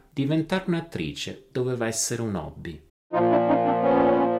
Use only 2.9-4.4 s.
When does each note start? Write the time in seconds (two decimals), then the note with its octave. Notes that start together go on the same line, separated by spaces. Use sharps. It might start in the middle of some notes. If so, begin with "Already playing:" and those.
3.13 A#2 F3 D#4 F4
3.31 D4 E4
3.49 C#4 D#4
3.65 C4 D4
3.82 B3 C#4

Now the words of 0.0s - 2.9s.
Diventare un'attrice doveva essere un hobby.